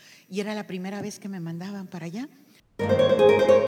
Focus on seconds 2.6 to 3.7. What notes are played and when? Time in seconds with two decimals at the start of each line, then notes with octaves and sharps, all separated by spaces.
2.79 G2 D#3 A#3 A#4
2.89 C5
2.99 C#5
3.09 C5
3.19 G#4
3.29 A#4
3.39 C5
3.49 C#5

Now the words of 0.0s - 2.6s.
y era la primera vez que me mandaban para allá.